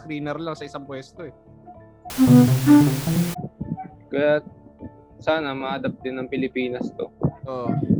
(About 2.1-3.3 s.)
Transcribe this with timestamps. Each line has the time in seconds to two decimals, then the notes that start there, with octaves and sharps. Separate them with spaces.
2.18 C4
2.27 B2 D3 B3
2.48 C3
2.67 C3 D4
2.81 D3
2.87 C3
3.07 E3
3.16 F3